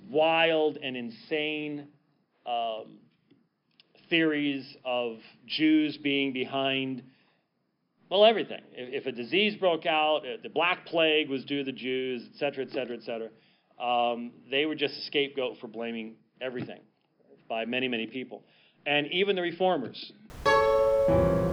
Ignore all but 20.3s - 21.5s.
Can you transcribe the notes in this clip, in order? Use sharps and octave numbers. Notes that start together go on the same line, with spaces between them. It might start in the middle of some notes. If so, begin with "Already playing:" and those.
A4 C#5
C2 F2 A#2 E3